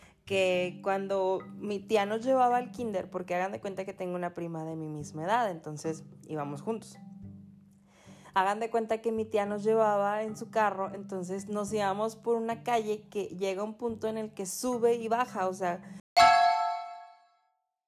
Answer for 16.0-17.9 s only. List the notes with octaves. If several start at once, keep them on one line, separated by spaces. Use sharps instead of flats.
F5 F#5 A5 C#6 E6 G#6